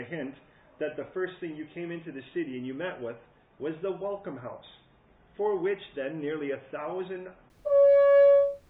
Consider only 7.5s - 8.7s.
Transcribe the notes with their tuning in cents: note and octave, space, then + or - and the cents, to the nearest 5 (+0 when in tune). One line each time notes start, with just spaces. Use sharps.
C#5 +25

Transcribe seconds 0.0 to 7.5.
hint, that the first thing you came into the city and you met with was the welcome house, for which then nearly a thousand